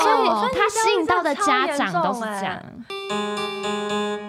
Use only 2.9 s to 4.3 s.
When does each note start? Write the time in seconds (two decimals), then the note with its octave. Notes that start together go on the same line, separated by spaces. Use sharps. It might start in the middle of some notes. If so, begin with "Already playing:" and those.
Already playing: G4
3.10 G#3
3.37 G4
3.64 G#3
3.90 G#3